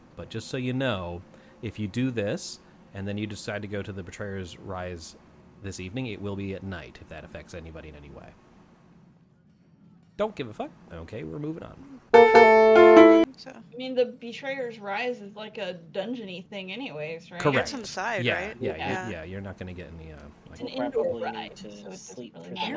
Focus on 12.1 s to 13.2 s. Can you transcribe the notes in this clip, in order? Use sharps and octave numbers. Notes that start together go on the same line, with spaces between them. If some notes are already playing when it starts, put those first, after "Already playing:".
A#3 A4
A#3 A4
A3
F4
E4